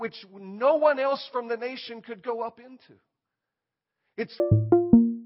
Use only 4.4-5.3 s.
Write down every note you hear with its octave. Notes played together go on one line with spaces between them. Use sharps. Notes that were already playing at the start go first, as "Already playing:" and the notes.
Already playing: F4 D5
A2
F4
A#3